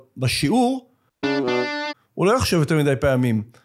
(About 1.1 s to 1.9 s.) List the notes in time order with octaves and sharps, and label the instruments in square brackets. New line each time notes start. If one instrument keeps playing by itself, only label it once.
[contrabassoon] C#3 [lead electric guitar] D4
[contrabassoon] B2 [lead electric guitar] D4